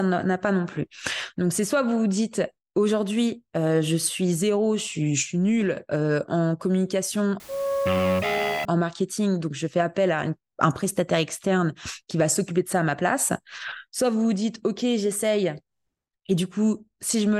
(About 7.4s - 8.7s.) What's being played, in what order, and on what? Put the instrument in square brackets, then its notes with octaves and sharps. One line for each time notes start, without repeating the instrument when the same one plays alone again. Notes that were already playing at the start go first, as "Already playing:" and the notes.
[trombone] C#5
[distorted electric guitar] F#2
[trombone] G#3 [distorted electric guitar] D#5 F5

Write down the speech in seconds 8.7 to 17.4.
en marketing, donc je fais appel à un prestataire externe qui va s'occuper de ça à ma place. Soit vous vous dites ok j'essaye et du coup, si je me